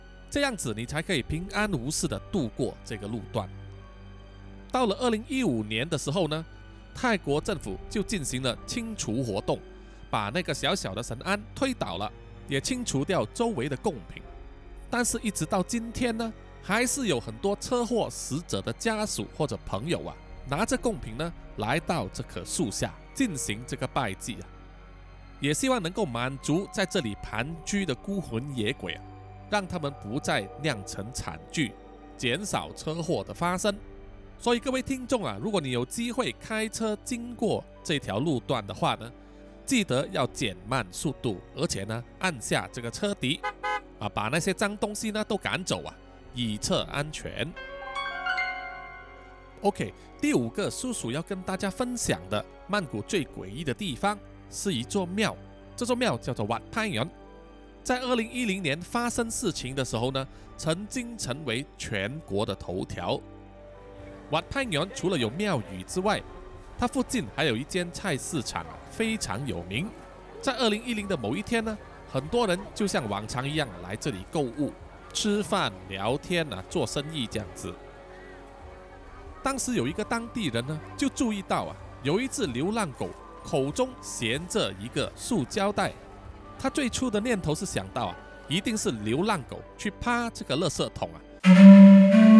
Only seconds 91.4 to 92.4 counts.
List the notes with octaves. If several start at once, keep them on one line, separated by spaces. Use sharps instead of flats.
F#3
G3
A3